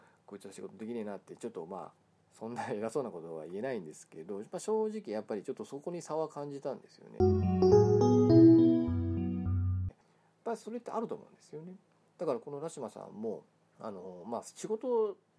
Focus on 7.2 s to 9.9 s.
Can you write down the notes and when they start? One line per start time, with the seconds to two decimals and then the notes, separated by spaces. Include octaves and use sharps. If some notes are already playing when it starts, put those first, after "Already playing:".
Already playing: F#2 G#3 F#4
7.43 F#3
7.62 F#4
7.72 A2 G#4
8.01 B3 G#4
8.30 B2 E4
8.58 B3
8.88 F#2
9.17 F#3
9.46 F#2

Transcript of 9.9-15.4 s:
やっぱりそれってあると思うんですよね。だからこのラシマさんもあのまあ仕事って